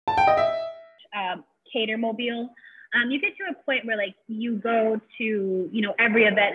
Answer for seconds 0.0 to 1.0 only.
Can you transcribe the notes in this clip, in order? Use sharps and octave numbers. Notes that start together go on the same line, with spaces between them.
A5
G5
D#5
E5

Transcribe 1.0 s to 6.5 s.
um, cater mobile. Um, you get to a point where like you go to you know every event